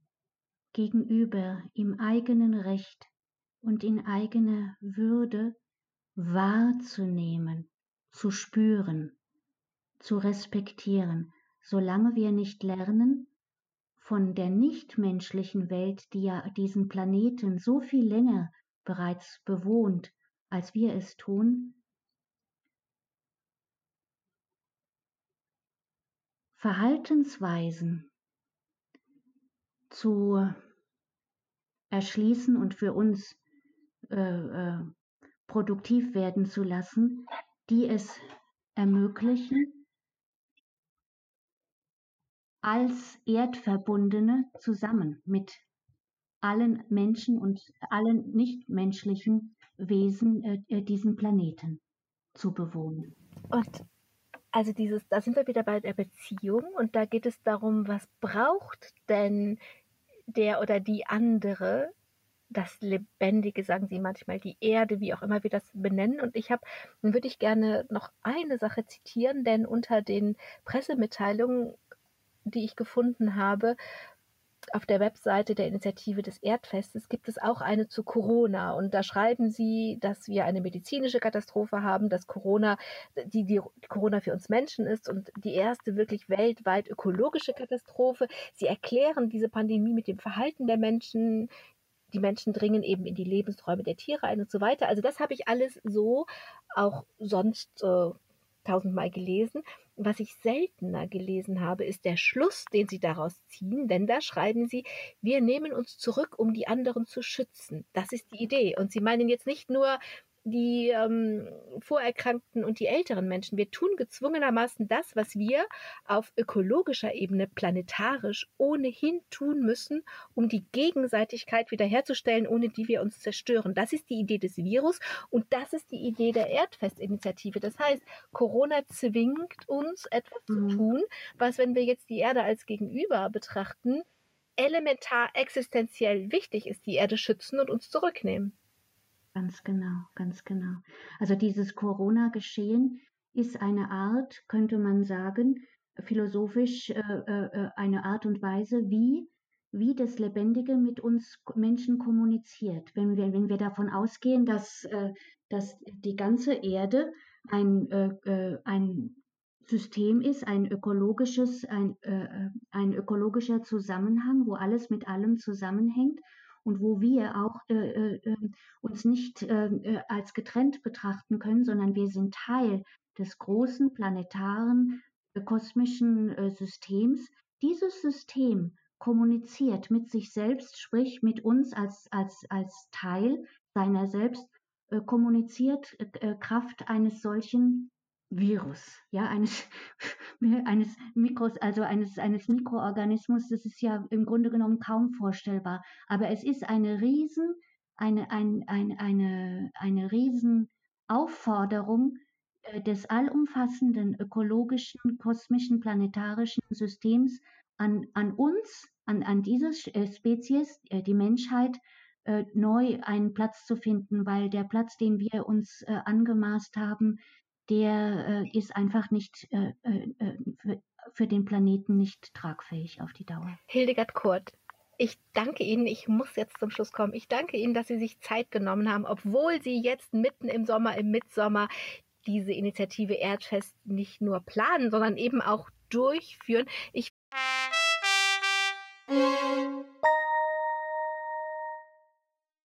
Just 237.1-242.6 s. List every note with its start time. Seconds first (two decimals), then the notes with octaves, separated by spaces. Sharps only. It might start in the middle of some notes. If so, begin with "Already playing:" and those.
237.34 C4
237.72 E5
238.03 G4
238.42 G4
239.12 C#4 C5
240.03 D#5 A#5 A#6